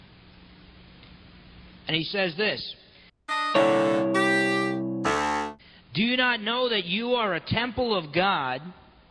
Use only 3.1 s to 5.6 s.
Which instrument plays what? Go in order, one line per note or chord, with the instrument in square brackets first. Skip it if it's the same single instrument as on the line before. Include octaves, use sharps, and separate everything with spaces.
[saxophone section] D4 D#5
[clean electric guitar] C2 E4 C#5 [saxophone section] A#2 D3
[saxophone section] G4
D2 A3